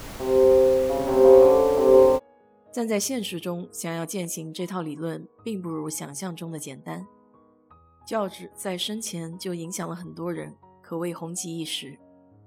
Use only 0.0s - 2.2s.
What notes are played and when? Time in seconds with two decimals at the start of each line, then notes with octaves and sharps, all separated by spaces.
0.19 C3
0.89 C#3
1.07 C3
1.24 C#3
1.41 D3
1.77 C3
1.93 C3